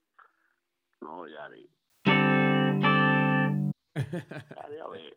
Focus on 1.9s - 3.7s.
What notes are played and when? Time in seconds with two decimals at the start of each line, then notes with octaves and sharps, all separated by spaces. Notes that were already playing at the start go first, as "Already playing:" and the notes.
2.07 D3 G3 C4 A4 D5
2.83 C4 A4 D5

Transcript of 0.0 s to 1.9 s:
No, Yari.